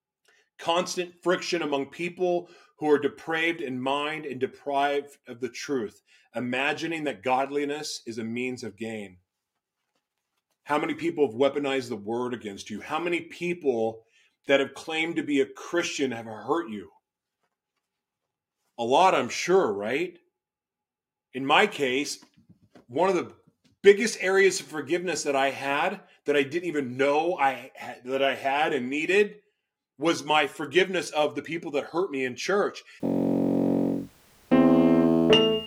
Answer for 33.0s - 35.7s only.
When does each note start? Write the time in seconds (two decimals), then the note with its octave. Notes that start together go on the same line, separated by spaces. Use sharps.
33.03 F#1
34.51 E2 C4
35.30 A3 F7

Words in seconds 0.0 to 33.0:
constant friction among people who are depraved in mind and deprived of the truth, imagining that godliness is a means of gain. How many people have weaponized the word against you? How many people that have claimed to be a Christian have hurt you? A lot, I'm sure, right? In my case, one of the biggest areas of forgiveness that I had that I didn't even know I had, that I had and needed was my forgiveness of the people that hurt me in church.